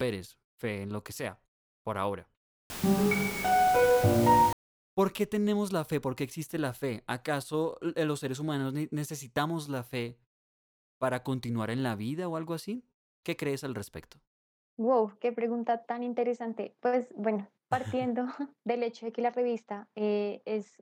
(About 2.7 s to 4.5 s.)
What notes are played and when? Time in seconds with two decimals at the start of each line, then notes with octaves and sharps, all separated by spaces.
2.83 G3
2.98 G#4
3.11 C#7
3.44 F#5
3.74 B4
4.03 A#1
4.26 A#5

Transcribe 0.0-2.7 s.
Pérez, fe en lo que sea, por ahora.